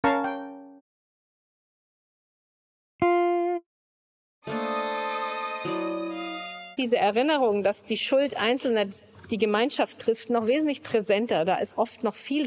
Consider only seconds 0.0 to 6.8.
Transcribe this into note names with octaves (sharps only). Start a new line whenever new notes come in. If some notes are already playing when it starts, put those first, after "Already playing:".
C#4 A#4 F5 A5 A#5 C#6
G5
F4
A3 A#3 D4 A4 C5 D#5 D#6
F#3 E4 D5
F5